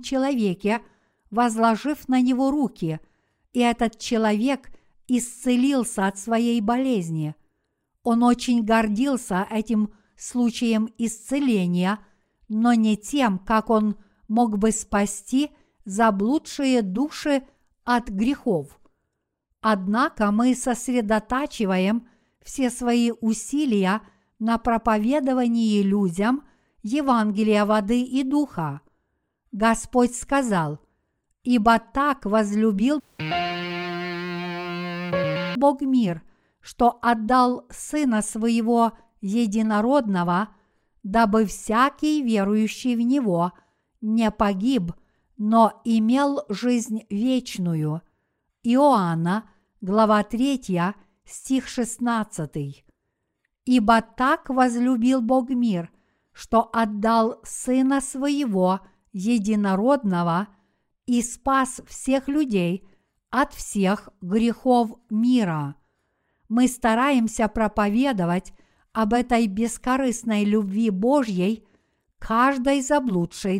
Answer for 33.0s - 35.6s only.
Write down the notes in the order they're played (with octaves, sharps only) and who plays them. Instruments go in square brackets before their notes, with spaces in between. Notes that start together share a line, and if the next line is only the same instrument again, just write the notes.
[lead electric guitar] D#3
[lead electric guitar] F3 [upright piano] F5
[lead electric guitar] F3 [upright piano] C#5
[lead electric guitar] D#3
F3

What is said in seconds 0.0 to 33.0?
человеке, возложив на него руки, и этот человек исцелился от своей болезни– он очень гордился этим случаем исцеления, но не тем, как он мог бы спасти заблудшие души от грехов. Однако мы сосредотачиваем все свои усилия на проповедовании людям Евангелия воды и духа. Господь сказал, «Ибо так возлюбил